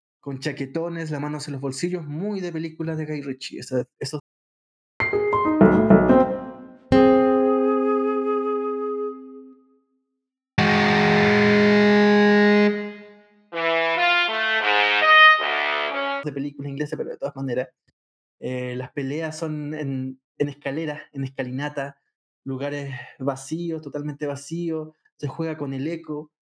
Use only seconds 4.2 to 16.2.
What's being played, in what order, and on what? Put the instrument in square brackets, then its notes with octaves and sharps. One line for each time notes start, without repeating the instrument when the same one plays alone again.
[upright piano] C7
G#4
C6
D#4
B1
A2
B1
C4
[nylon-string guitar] C4 [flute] G#4
[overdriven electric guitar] G#3 F#4
[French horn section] E3
F4
A3
G#2
D#5
D2
C#4